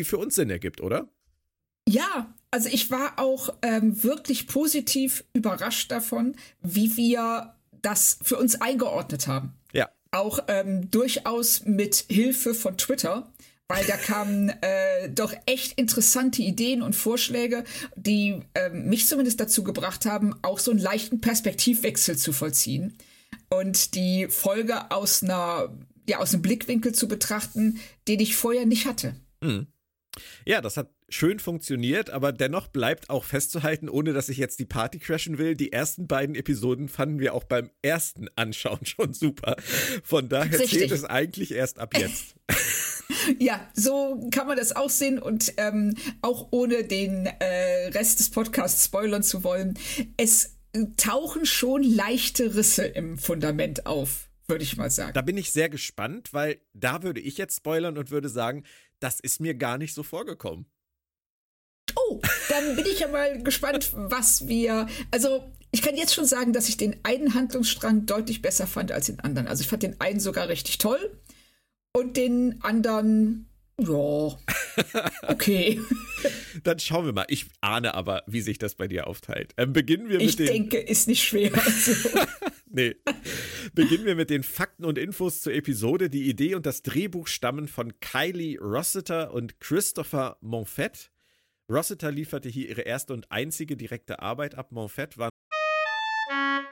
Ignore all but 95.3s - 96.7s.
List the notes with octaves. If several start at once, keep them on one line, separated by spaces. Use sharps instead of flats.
D#5
A5
C#4